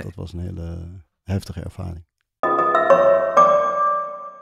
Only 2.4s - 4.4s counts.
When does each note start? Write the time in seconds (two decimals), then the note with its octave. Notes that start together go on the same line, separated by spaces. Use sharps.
2.43 C#4 F4 G#4 B4 D#5 D#6
2.59 D#5 D#6
2.75 E5 E6
2.90 C#5 C#6
3.37 D5 D6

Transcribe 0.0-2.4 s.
Dat was een hele heftige ervaring.